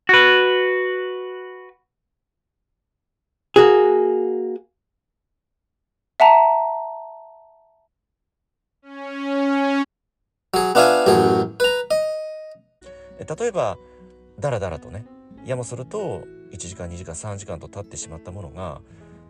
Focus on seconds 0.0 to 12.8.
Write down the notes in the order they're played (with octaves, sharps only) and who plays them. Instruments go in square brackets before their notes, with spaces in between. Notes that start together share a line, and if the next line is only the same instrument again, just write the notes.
[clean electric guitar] F#4 B4
[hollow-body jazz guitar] A#3 F#4 G#4
[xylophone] E5 F#5 A5 A#5
[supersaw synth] C#4
[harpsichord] F#3 G#4
B3 D4 F4 E5 F5 G#5
A1 F#2 F#3 G#4
B4 A#5
D#5